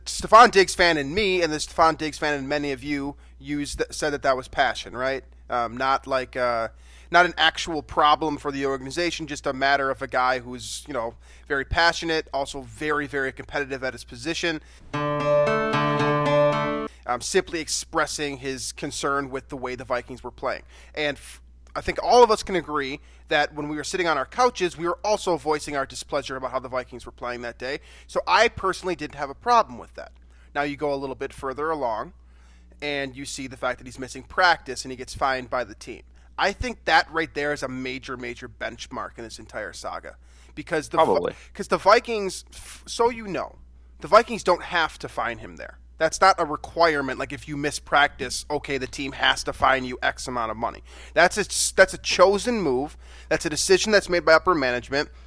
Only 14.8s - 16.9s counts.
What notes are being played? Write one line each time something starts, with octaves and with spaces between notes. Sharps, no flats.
D3
D4
A3
D3
D3
D4
A3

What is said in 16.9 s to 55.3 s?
um, simply expressing his concern with the way the Vikings were playing. And f- I think all of us can agree that when we were sitting on our couches, we were also voicing our displeasure about how the Vikings were playing that day. So I personally didn't have a problem with that. Now you go a little bit further along, and you see the fact that he's missing practice and he gets fined by the team. I think that right there is a major, major benchmark in this entire saga because the because the Vikings, so you know, the Vikings don't have to fine him there. That's not a requirement. Like if you miss practice, okay, the team has to fine you X amount of money. That's a that's a chosen move. That's a decision that's made by upper management,